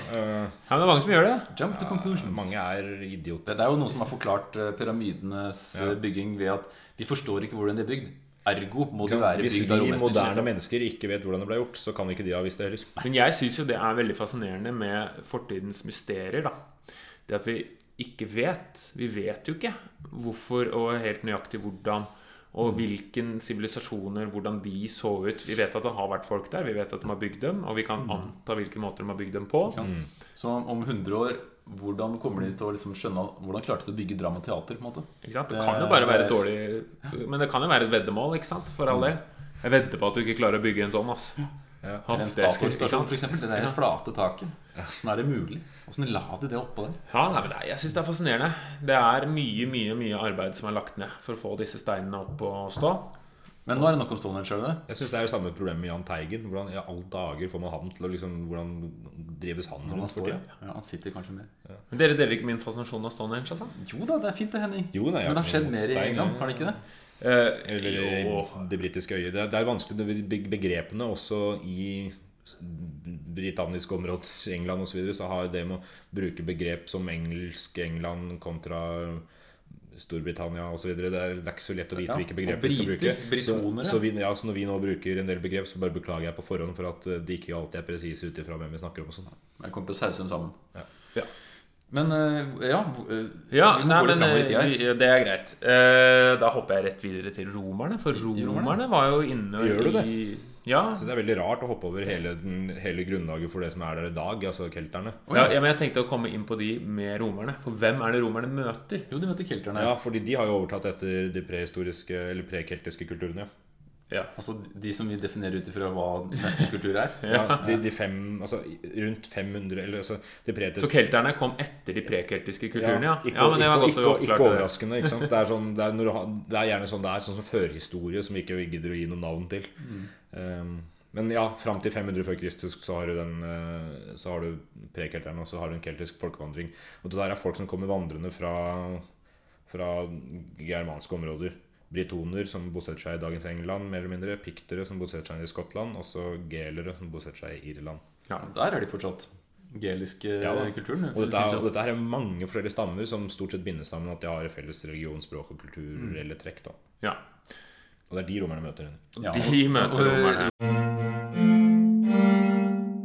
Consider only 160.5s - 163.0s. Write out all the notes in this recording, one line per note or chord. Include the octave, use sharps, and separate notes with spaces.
A#2
A#2
F3 A3
G3 A#3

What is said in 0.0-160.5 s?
Eh, Ja, men det er mange som gjør det. Jump to conclusions. mange er idioter. Det, det er jo noen som har forklart eh, pyramidenes eh, Ja. bygging ved at vi forstår ikke hvordan de er bygd. Ergo må du være Hvis bygd av vi moderne mennesker ikke vet hvordan det ble gjort, så kan ikke de ha visst det heller. Men jeg syns jo det er veldig fascinerende med fortidens mysterier. da Det at vi ikke vet. Vi vet jo ikke hvorfor og helt nøyaktig hvordan. Og hvilken sivilisasjoner, hvordan de så ut. Vi vet at det har vært folk der, vi vet at de har bygd dem, og vi kan anta hvilke måter de har bygd dem på. Ikke? Så om 100 år, hvordan kommer de til å liksom skjønne Hvordan klarte de å bygge dramateater? teater? på en måte? Ikke sant? Det kan jo bare være et dårlig Men det kan jo være et veddemål, ikke sant? For all del. Jeg vedder på at du ikke klarer å bygge en sånn, ass. Ja. En Statoil-stasjon, eksempel. Det der flate taket. Åssen er det mulig? Hvordan la de det oppå der? Ja, nei, er- Jeg syns det er fascinerende. Det er mye mye, mye arbeid som er lagt ned for å få disse steinene opp og stå. Men nå er det nok om Stonehenge, er det? Jeg syns det er det samme problemet med Jahn Teigen. Hvordan i alle dager får man ham til å liksom Hvordan drives han han rundt for tida? Ja, han sitter kanskje mer. Men dere deler ikke min fascinasjon av Stonehenge, altså? Jo da, det er fint det, Henning. Jo, nei, Men det har skjedd mer i England, har det ikke det? Eh, Eller jo. det britiske øyet. Det er, det er vanskelig begrepene også i britanniske områder, England osv., så, videre, så har det med å bruke begrep som engelsk England kontra Storbritannia osv. Det, det er ikke så lett å vite Ja, hvilke begreper vi skal bruke. Så, så, vi, ja, så når vi nå bruker en del begrep, så bare beklager jeg på forhånd for at eh, de ikke alltid er presise ut ifra hvem vi snakker om. og sånn. Jeg kommer til å sause dem sammen. Ja. Men eh, ja eh, Ja, vi må nei, gå litt men vi- det er greit. Eh, Da hopper jeg rett videre til romerne. For romerne? romerne var jo inne Gjør du det? i Ja, Så det er veldig rart å hoppe over hele, den, hele grunnlaget for det som er der i dag, altså kelterne. ja, ja, men jeg tenkte å komme inn på de med romerne. For hvem er det romerne møter? Jo, de møter kelterne. Ja, fordi de har jo overtatt etter de prehistoriske eller prekeltiske kulturene. Ja. Altså de som vi definerer ut ifra hva mesterkultur er. Ja, altså de, de fem, altså rundt 500 Eller altså de Så kelterne kom etter de prekeltiske kulturene, ja? ikke, ja men det var ikke, godt ikke, å ikke overraskende. Ikke sant? Det, er sånn, det, er har, det er gjerne sånn det er, sånn som førhistorie, som ikke vi gidder å gi noe navn til. Um, men ja, fram til 500 før Kristus så har du den eh, Så har du prekelterne, og så har du en keltisk folkevandring. Og det der er folk som kommer vandrende fra, fra germanske områder. Britoner som bosetter seg i dagens England, mer eller mindre. Piktere som bosetter seg i Skottland. Og så gelere som bosetter seg i Irland. Ja, Der er de fortsatt. Geliske Ja kulturen. Og dette, er, og dette er mange forskjellige stammer som stort sett bindes sammen at de har felles religion, språk og kulturelle trekk. Da. Ja. Og det er de romerne møter. Ja, De møter romerne.